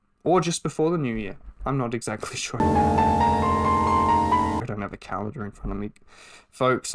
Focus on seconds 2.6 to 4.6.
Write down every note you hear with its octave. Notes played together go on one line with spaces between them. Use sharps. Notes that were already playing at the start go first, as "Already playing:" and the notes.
Already playing: F1 D#2 D3 G3 A5
G#5
A5
A#5
C6
C6
C6
A#5
B5